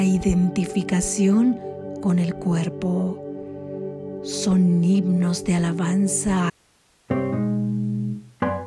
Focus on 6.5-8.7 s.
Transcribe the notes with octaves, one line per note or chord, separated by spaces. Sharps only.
C2 G2 C3 C4 G4 C#5
B2 G#3 D#4
F#2 B3 B4 D5 G#5 C6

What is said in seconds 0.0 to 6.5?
identificación con el cuerpo. Son himnos de alabanza